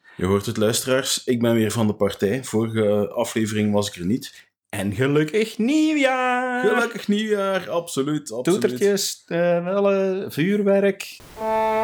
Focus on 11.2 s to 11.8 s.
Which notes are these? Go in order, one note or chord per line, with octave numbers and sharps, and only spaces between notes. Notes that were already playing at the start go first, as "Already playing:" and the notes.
A3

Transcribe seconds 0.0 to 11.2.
Je hoort het luisteraars, ik ben weer van de partij. Vorige aflevering was ik er niet. En gelukkig nieuwjaar! Gelukkig nieuwjaar, absoluut. absoluut. Toetertjes, uh, vuurwerk.